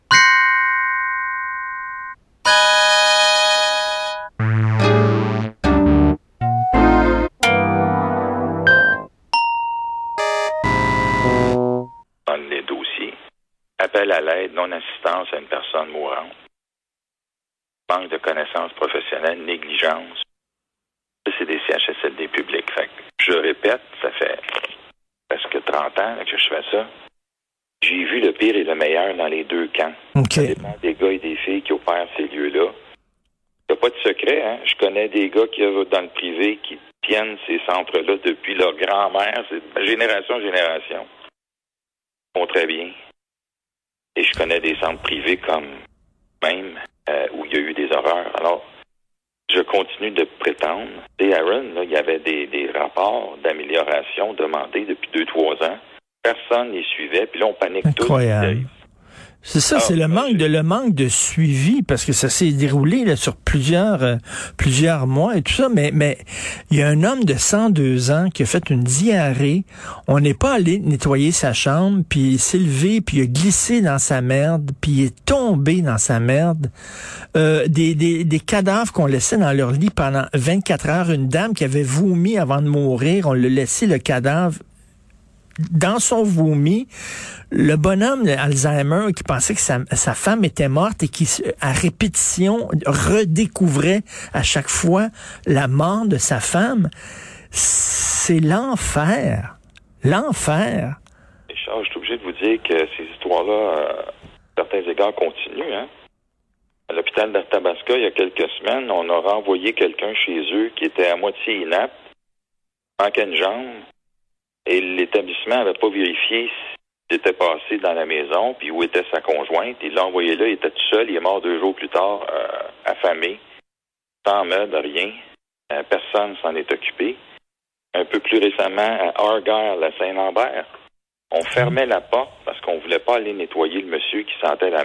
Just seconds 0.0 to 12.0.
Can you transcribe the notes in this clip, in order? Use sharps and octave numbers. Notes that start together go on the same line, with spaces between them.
C6 F#6 G6 A#6 C7 C#7
D#5 G#5 B5 F#6 G#6
A2
G3 D4 G#4
C#2 F#2 G3 D4
D2
A#2 F#5
A1 A3 C4 D4 D#4 F4 C5
G2 E3 A#3 B3
G#1 C5 G6
A#5
G#4 D5 D#5
A#1 G#2 C3 B5
B2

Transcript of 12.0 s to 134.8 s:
dans les dossiers. Appel à l'aide, non-assistance à une personne mourante. Manque de connaissances professionnelles, négligence. C'est des CHSLD publics. Fait que, je répète, ça fait presque 30 ans que je fais ça. J'ai vu le pire et le meilleur dans les deux camps. OK. Ça dépend des gars et des filles qui opèrent ces lieux-là. Il n'y a pas de secret, hein? Je connais des gars qui œuvrent dans le privé qui tiennent ces centres-là depuis leur grand-mère, c'est génération en génération. Ils très bien. Et je connais des centres privés comme même euh, où il y a eu des horreurs. Alors, je continue de prétendre. Et Aaron, là, il y avait des, rapports d'amélioration demandés depuis deux, trois ans. Personne n'y suivait, puis là, on panique tous. C'est ça, Ah, c'est le ben, manque de le manque de suivi parce que ça s'est déroulé là, sur plusieurs euh, plusieurs mois et tout ça. Mais mais il y a un homme de 102 ans qui a fait une diarrhée. On n'est pas allé nettoyer sa chambre, puis il s'est levé, puis il a glissé dans sa merde, puis il est tombé dans sa merde. Euh, des, des, des cadavres qu'on laissait dans leur lit pendant 24 heures. Une dame qui avait vomi avant de mourir, on l'a laissé le cadavre dans son vomi, le bonhomme Alzheimer qui pensait que sa, femme était morte et qui, à répétition, redécouvrait à chaque fois la mort de sa femme, c'est l'enfer. L'enfer. Richard, je suis obligé de vous dire que ces histoires-là, euh, certains égards, continuent. Hein? À l'hôpital d'Arthabasca, il y a quelques semaines, on a renvoyé quelqu'un chez eux qui était à moitié inapte, manquait une jambe, et l'établissement n'avait pas vérifié ce qui était passé dans la maison, puis où était sa conjointe. Il l'a envoyé là, il était tout seul, il est mort deux jours plus tard, euh, affamé, sans meuble, rien. Euh, personne s'en est occupé. Un peu plus récemment, à Argyle, à Saint-Lambert, on fermait la porte parce qu'on voulait pas aller nettoyer le monsieur qui sentait la